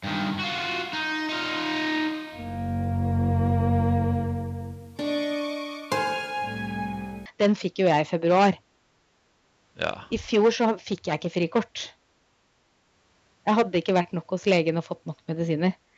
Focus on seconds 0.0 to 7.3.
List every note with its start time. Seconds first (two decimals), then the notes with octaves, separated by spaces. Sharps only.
0.03 G2 D#3
0.40 F4 F#4
0.93 D#4
1.29 D#4 F4
2.35 F#1 A#3
4.99 D4 D#5 C#6 D6
5.92 C5 G#5 F6
6.41 C2 A2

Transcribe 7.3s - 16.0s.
Den fikk jo jeg i februar. Ja. I fjor så fikk jeg ikke frikort. Jeg hadde ikke vært nok hos legen og fått nok medisiner.